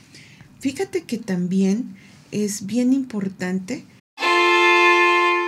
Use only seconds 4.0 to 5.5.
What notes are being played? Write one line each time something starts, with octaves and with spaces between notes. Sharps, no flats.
F4 A4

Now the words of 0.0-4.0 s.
fíjate que también es bien importante